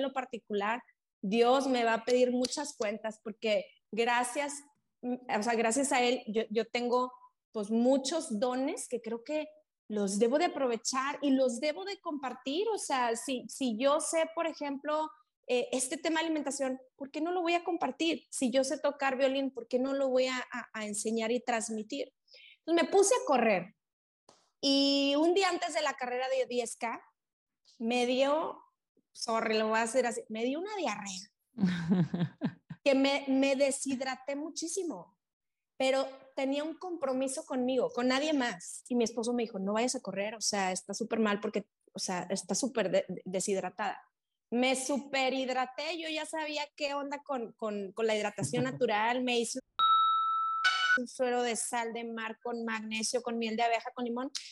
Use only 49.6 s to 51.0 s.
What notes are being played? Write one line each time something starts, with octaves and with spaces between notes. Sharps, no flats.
E6
F#6